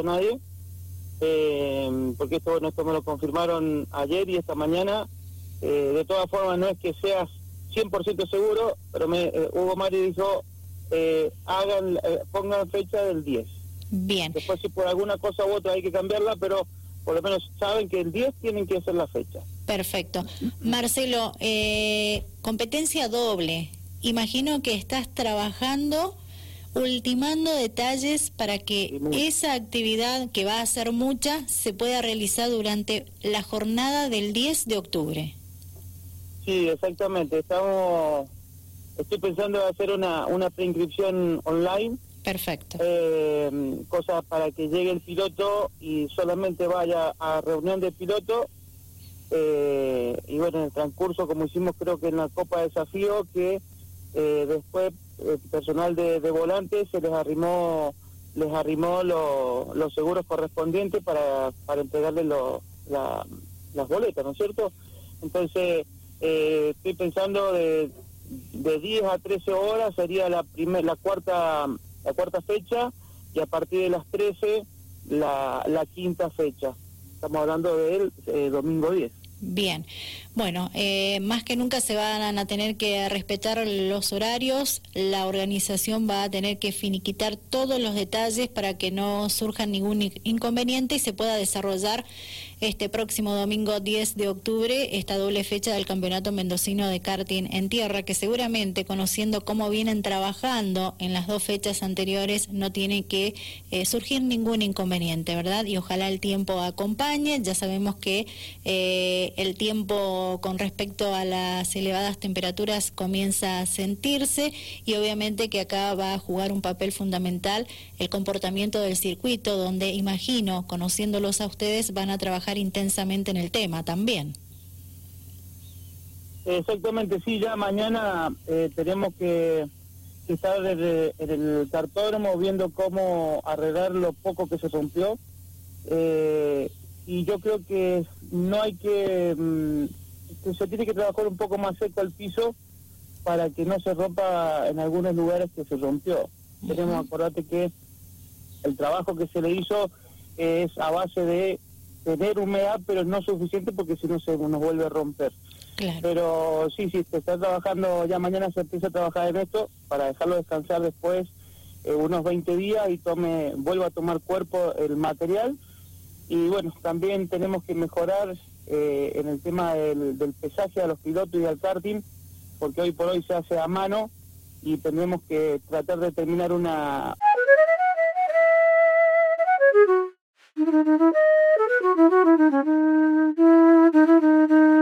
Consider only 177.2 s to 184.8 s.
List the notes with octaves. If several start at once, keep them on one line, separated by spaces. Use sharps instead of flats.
G#5
B4
C#5
D#5
E5
F#5
E5
F#5
D#5
E5
E5
F#5
C#5
G#4
F#4
D#4
E4
D#4
D#4
E4
D#5
A4
B4
F#4
E4
F#4
E4
D#4
C#4
D#4
E4
D#4
E4
D#4
D#4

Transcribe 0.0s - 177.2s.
nadie, eh, porque esto, bueno, esto me lo confirmaron ayer y esta mañana. Eh, de todas formas, no es que seas 100% seguro, pero me, eh, Hugo Mari dijo, eh, hagan, eh, pongan fecha del 10. Bien. Después si por alguna cosa u otra hay que cambiarla, pero por lo menos saben que el 10 tienen que hacer la fecha. Perfecto. Marcelo, eh, competencia doble. Imagino que estás trabajando ultimando detalles para que esa actividad, que va a ser mucha, se pueda realizar durante la jornada del 10 de octubre. Sí, exactamente. Estamos, estoy pensando en hacer una, una preinscripción online. Perfecto. Eh, cosa para que llegue el piloto y solamente vaya a reunión de piloto. Eh, y bueno, en el transcurso, como hicimos creo que en la Copa de Desafío, que eh, después el personal de, de volantes se les arrimó les arrimó los seguros correspondientes para, para entregarles las boletas, ¿no es cierto? Entonces, eh, estoy pensando de, de 10 a 13 horas sería la primer, la cuarta la cuarta fecha y a partir de las 13 la, la quinta fecha. Estamos hablando del eh, domingo 10. Bien, bueno, eh, más que nunca se van a tener que respetar los horarios, la organización va a tener que finiquitar todos los detalles para que no surja ningún inconveniente y se pueda desarrollar este próximo domingo 10 de octubre esta doble fecha del Campeonato Mendocino de Karting en Tierra, que seguramente conociendo cómo vienen trabajando en las dos fechas anteriores no tiene que eh, surgir ningún inconveniente, ¿verdad? Y ojalá el tiempo acompañe, ya sabemos que eh, el tiempo con respecto a las elevadas temperaturas comienza a sentirse y obviamente que acá va a jugar un papel fundamental el comportamiento del circuito, donde imagino, conociéndolos a ustedes, van a trabajar intensamente en el tema también. Exactamente, sí, ya mañana eh, tenemos que, estar en el, cartódromo viendo cómo arreglar lo poco que se rompió. Eh, y yo creo que no hay que, mm, se tiene que trabajar un poco más seco al piso para que no se rompa en algunos lugares que se rompió. Tenemos, acordate que el trabajo que se le hizo es a base de tener humedad, pero no suficiente porque si no se nos vuelve a romper. Pero sí, sí, se está trabajando, ya mañana se empieza a trabajar en esto para dejarlo descansar después eh, unos 20 días y tome vuelva a tomar cuerpo el material. Y bueno, también tenemos que mejorar eh, en el tema del, del pesaje a los pilotos y al karting, porque hoy por hoy se hace a mano y tendremos que tratar de terminar una,